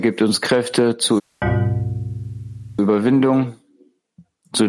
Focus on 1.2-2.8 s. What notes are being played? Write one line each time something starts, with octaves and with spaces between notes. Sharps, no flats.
D2 G#2 B2 G3 F4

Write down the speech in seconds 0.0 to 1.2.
gibt uns Kräfte zur